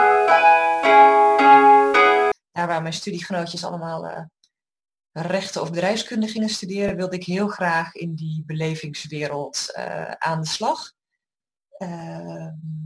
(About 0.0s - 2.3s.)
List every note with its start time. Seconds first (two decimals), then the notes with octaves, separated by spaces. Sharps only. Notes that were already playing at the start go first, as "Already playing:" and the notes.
Already playing: B3 G#4 E5 G#5
0.28 E4 B4 G#5
0.83 C#4 E4 G#4
1.39 C#4 G#4 C#5
1.94 B3 E4 G#4